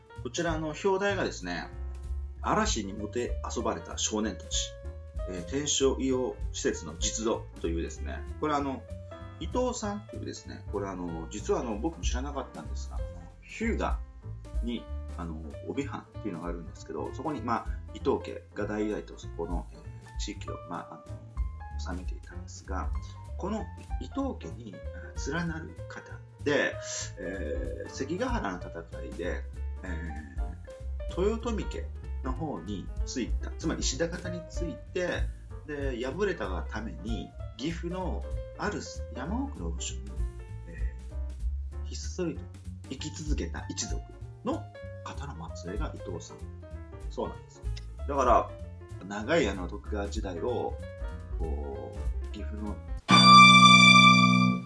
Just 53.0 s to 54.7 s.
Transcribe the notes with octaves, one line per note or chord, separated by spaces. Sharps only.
B1 D6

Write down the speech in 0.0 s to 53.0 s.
こちらの表題がですね、嵐にもて遊ばれた少年たち、えー、天正医療施設の実度というですね、これあの、伊藤さんというですね、これあの、実はあの、僕も知らなかったんですが、ヒューガに、あの、帯藩っていうのがあるんですけど、そこに、まあ、伊藤家が代々とそこの、えー、地域を、まあ、あの、治めていたんですが、この伊藤家に連なる方で、えー、関ヶ原の戦いで、えー、豊臣家の方についた、つまり石田方について、で、敗れたがために、岐阜のある山奥の部署に、えー、ひっそりと生き続けた一族の方の末裔が伊藤さん。そうなんです。だから、長いあの徳川時代を、こう、岐阜の、